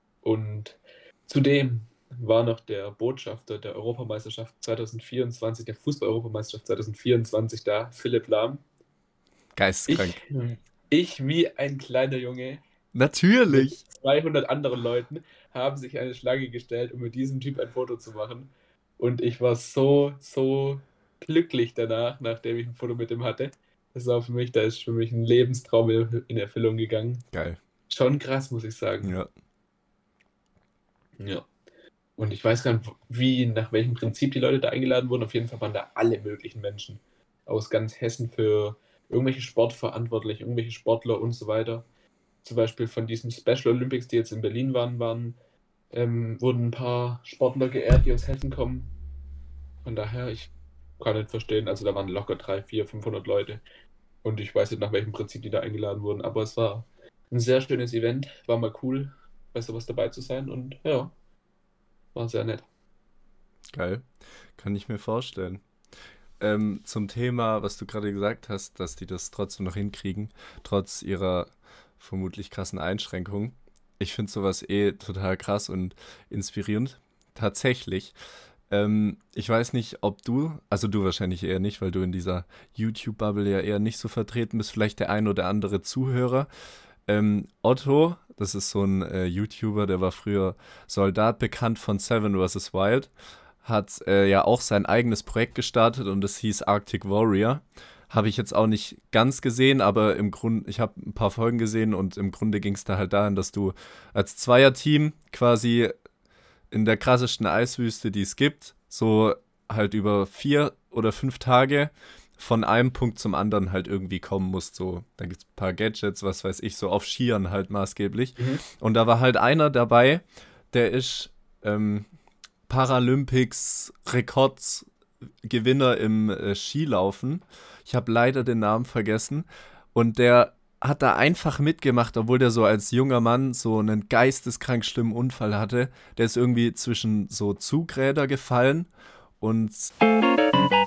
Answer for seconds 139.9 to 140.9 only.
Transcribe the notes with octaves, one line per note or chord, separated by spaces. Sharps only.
A3 A4 C5 F5 G#5
A#3 C#4 F4 A#4 C5 C#5
D#4 A4 C#5 D5 F5
C2 F#2 C#3 D4 C5 B5
G2 B4 G#5 A#5